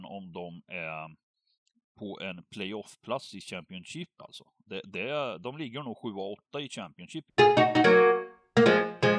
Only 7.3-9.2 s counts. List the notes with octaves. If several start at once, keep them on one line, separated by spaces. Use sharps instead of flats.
F4 G#4
D#4 F#4
D#4 F#4
F#3 A#3
A#3
F3 G#3
F3 G#3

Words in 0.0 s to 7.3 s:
om de är på en playoff-plats i Championship alltså. Det, det, de ligger nog 7-8 i Championship